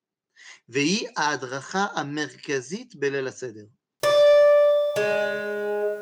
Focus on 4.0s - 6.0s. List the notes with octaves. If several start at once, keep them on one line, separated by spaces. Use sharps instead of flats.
D5
G#3